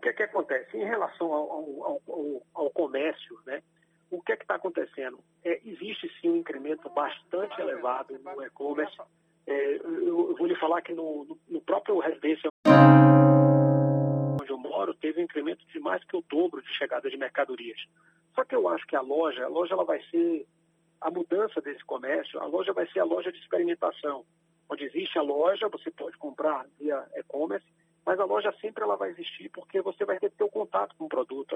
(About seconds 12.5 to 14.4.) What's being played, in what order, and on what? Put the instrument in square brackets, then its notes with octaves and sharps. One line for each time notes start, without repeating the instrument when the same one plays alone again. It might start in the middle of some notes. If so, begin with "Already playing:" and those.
[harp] C#3 C4 D#4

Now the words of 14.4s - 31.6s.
onde eu moro teve um incremento de mais que o dobro de chegada de mercadorias. Só que eu acho que a loja, a loja ela vai ser a mudança desse comércio, a loja vai ser a loja de experimentação. Onde existe a loja, você pode comprar via e-commerce, mas a loja sempre ela vai existir porque você vai ter que ter o contato com o produto,